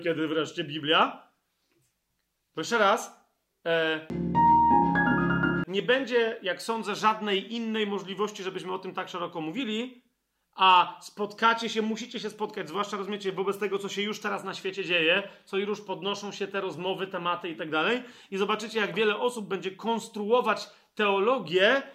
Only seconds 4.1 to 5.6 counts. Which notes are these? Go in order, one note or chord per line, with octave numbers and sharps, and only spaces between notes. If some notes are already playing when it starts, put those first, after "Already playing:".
Already playing: D#2 C#3 F3
D#2 D#3 A#5
C#2 C#3 F3 G#5
G#5
G#6
C#2 C#3 F3 F6
D#6
F6
C#3 F3 F6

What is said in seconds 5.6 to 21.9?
nie będzie, jak sądzę, żadnej innej możliwości, żebyśmy o tym tak szeroko mówili, a spotkacie się, musicie się spotkać, zwłaszcza rozumiecie, wobec tego, co się już teraz na świecie dzieje, co już podnoszą się te rozmowy, tematy i tak dalej, i zobaczycie, jak wiele osób będzie konstruować teologię